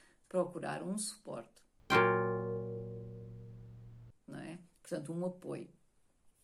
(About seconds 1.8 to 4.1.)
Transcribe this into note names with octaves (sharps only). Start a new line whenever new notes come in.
A#2 F#3 F4 G5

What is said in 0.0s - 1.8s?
procurar um suporte,